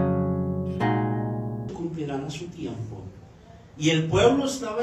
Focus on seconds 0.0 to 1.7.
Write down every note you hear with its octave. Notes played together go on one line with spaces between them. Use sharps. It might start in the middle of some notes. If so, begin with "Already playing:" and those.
Already playing: F2 C#3 F#3 C#4
C2 A#2 G#3 D#4 F#4